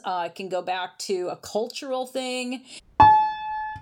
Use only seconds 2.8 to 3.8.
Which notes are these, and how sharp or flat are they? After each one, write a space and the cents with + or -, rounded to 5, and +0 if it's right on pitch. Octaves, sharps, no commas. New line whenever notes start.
A5 -40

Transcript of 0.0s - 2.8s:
Uh, it can go back to a cultural thing.